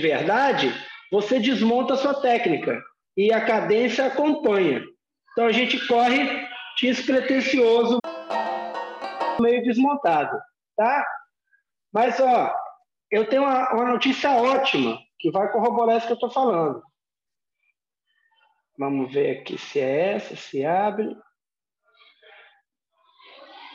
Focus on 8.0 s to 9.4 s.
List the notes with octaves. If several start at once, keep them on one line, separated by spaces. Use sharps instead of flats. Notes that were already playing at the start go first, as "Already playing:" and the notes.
E4 C5
G3 A3 C5 G5 A#5
F3
B4 C#5 A#5
C#4 G4
F3 G3 D#4 C#5 A#5